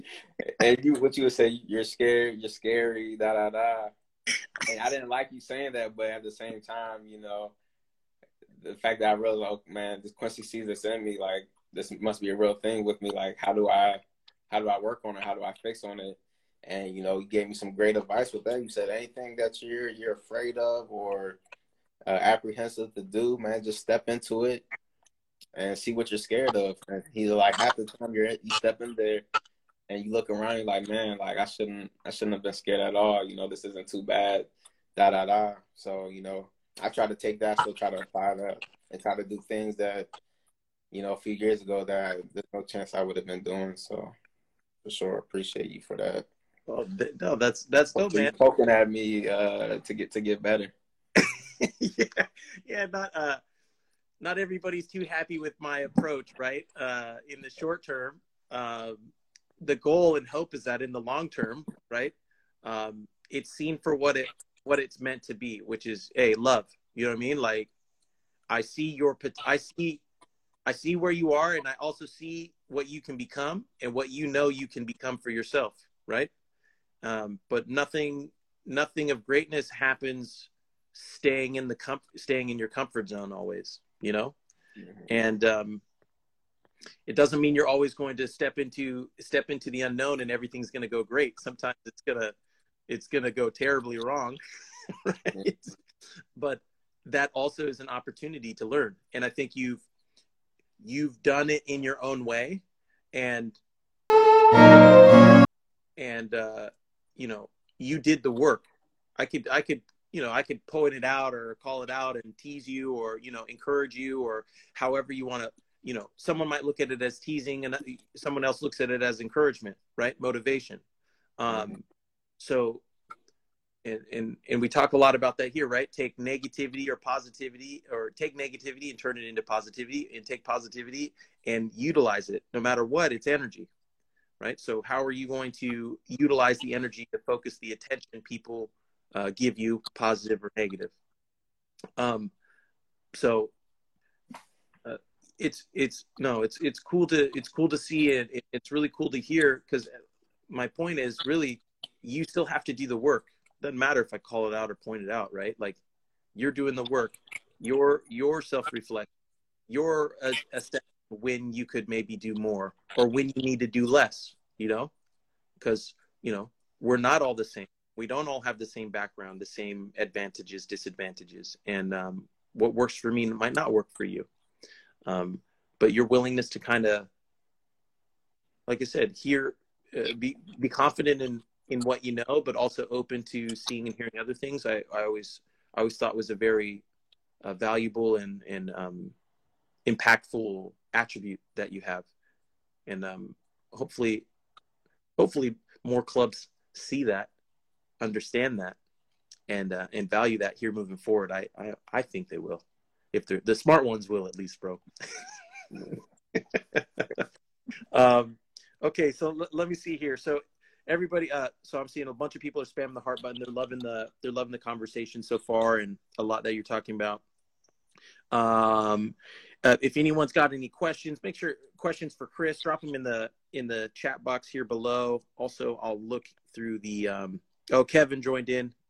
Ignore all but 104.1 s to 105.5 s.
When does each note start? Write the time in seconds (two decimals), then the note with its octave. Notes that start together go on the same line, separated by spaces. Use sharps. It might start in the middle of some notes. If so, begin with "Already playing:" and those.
Already playing: A4
104.52 A#2 F#3 A#3 D#4 A#4
104.81 C5
105.09 A#2 F#3 A#3 C#4 C#5